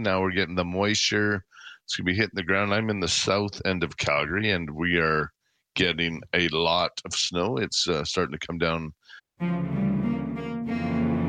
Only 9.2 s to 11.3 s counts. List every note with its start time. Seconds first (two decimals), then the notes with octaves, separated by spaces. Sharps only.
9.41 D2 C#3 E3 F3
9.72 G3
10.03 A#3
10.36 A#3
10.66 F2 C#3 E3 A#3